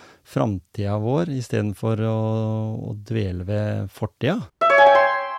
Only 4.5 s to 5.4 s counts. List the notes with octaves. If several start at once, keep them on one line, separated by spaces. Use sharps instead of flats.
E5
C#5
G#5
G5
C6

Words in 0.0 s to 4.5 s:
framtida vår istedenfor å, å dvele ved fortida.